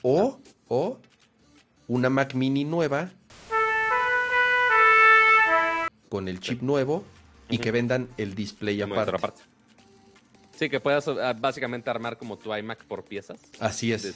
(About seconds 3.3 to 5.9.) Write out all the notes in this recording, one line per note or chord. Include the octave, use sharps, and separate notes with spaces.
A4
B4
B4
A4
E4